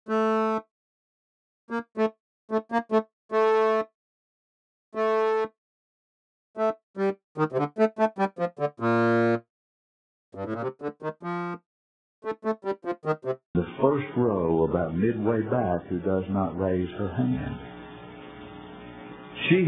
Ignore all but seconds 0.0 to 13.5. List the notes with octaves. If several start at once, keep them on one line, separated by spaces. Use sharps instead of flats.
A3
A#3
A3
A3
A#3
A3
A3
A3
A3
G3
D#3
C3
D3
A3
A3
G3
F3
D3
A#2
G2
A2
A#2
C3
D3
D#3
F3
A3
A3
G3
F3
D#3
C3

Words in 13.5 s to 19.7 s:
the first row about midway back who does not raise her hand. She